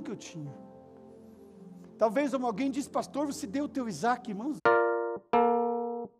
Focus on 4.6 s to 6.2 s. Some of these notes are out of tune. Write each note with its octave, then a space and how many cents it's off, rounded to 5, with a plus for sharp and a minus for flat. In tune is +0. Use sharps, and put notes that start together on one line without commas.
F4 -10 A#4 +0 D5 +0
A#3 +25 A4 +0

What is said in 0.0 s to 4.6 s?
que eu tinha. Talvez alguém diz, pastor, você deu o teu Isaac, irmãos,